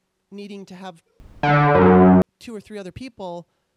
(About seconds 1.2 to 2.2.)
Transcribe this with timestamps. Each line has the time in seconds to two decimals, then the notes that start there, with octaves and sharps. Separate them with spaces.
1.43 D3
1.75 F#2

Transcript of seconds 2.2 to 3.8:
two or three other people,